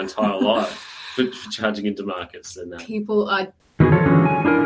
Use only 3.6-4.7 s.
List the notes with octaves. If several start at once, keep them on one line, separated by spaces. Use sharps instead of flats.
D#3 F#3 B3 F#4 G#4
F3 F4 A4 C#5
D3 E3 F#3 G#3 C#4
G#5
D4 E4 F4 A#4